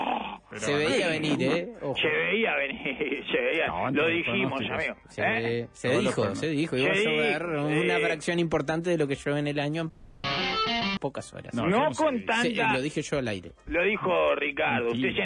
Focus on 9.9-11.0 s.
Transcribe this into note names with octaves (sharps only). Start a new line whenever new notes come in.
C#3 D4
F#3 C4
A4
A#3
G3